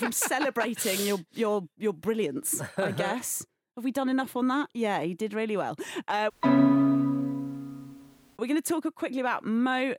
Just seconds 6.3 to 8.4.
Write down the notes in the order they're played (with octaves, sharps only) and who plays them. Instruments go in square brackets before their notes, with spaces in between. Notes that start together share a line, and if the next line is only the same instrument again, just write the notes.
[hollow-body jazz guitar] C#3 B3 C#4 E5 B5